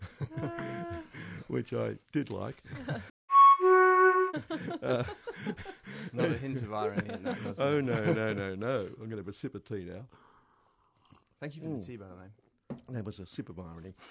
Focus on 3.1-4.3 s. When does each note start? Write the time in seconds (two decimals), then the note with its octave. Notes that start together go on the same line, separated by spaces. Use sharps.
3.30 C#6
3.60 F#4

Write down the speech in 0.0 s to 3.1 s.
Uh, which I did like.